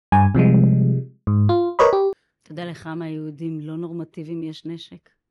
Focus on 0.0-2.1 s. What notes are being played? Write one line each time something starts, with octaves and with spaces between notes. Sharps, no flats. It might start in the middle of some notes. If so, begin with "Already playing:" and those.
G2 G#5
C3 F3 G3 G#3
G#2
F4
A#4 B4 C#5 D#5 B5
G4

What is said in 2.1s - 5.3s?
אתה יודע לכמה יהודים לא נורמטיביים יש נשק?